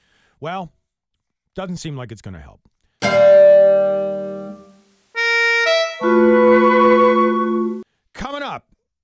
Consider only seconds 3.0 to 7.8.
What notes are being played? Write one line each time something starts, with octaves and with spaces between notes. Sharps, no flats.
D#2 G3 F5
A#4
E5
A3 F4 F#4 B4 C#6